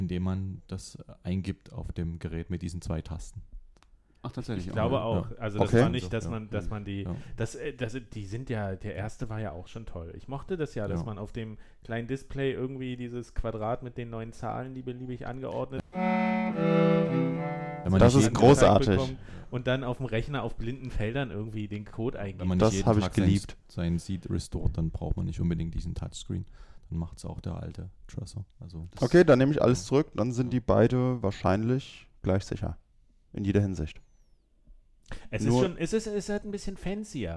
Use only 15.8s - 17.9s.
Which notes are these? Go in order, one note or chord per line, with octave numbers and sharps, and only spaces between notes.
F#3 A3
E3 G3
C3 E3
D3